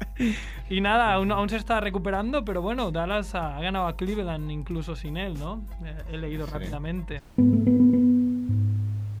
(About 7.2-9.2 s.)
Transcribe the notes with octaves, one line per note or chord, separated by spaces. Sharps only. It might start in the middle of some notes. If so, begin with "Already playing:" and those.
G#2 B3
A3
B3
B3
B3
G#2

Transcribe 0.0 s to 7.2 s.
y nada, aún, aún se está recuperando, pero bueno, Dallas ha, ha ganado a Cleveland incluso sin él, ¿no? Eh, He leído rápidamente.